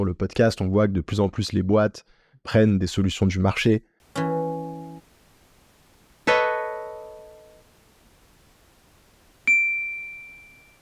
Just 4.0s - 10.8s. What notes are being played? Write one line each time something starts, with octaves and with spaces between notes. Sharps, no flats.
E3 C#4
A4 B4 C#5 D#5
D7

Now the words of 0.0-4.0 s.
le podcast, on voit que de plus en plus les boîtes prennent des solutions du marché